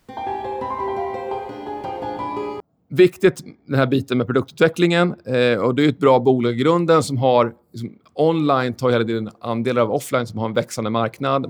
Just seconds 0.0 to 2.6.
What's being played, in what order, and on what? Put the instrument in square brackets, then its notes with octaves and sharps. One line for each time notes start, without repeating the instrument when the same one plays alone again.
[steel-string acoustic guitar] C4
[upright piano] G5
[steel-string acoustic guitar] G4 [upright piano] G#5
[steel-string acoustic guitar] C5 [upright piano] G#5
[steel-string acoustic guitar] C4 [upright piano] B5
[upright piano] C6
[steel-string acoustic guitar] G4 [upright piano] B5
[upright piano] G5
[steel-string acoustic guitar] G4 [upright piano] F5
[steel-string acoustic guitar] C5
[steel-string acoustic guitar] G#4 [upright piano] G5
[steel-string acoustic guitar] D4
[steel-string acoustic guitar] G#4 [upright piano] G#5
[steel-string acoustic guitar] F3 [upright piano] G5
[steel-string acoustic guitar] D4 [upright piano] G#5
[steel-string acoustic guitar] D4 [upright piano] B5
[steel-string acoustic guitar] G#4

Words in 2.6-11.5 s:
viktigt, den här biten med produktutvecklingen. Eh, och Det är ett bra bolag i grunden som har liksom, online tar hela tiden andelar av offline som har en växande marknad.